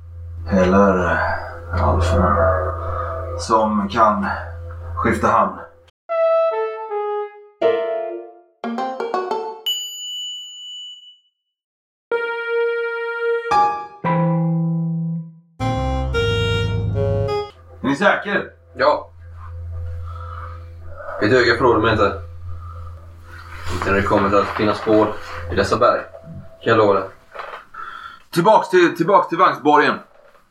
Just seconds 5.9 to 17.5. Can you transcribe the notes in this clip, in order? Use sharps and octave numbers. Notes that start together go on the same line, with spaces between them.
E5
A4
G#4
F4 A4 A#4 D5 E5 F5
A#3
C4
A#4
F#4
A4
F#7
A#4
G#5 D6
E3 C5 G5 B5
G1 A#2 D#3 C4
C2
G#1 E2 A#4
C#3
G#4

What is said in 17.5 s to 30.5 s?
Är ni säker? Ja. Ett öga förråder mig inte. Inte när det kommer till att finna spår i dessa berg. Kan jag lova det. Tillbaks till, tillbaks till vagnsborgen.